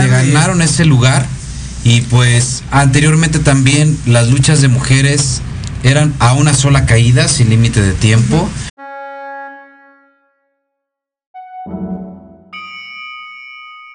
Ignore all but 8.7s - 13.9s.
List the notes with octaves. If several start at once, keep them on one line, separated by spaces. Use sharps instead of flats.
C#4
F#5
F1 C2 F#3 E5
D#6 C#7 D7 F#7